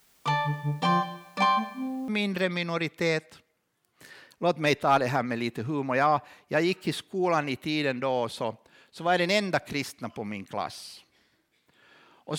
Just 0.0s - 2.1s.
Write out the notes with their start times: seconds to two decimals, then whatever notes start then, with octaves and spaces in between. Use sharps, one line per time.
0.26 D3 D5 A5 D6
0.44 D3
0.63 D3
0.82 F3 D5 G5 C6
1.37 G3 D5
1.40 G5 C6
1.56 A3
1.75 C4